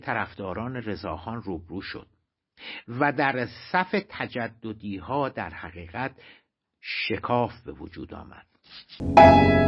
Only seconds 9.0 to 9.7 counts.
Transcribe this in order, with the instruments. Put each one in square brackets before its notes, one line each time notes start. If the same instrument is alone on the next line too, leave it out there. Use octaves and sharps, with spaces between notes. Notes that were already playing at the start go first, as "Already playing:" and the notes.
Already playing: [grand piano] F#1 E2 C#3
[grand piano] F#1 E2 C#3 [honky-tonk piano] E5 G#5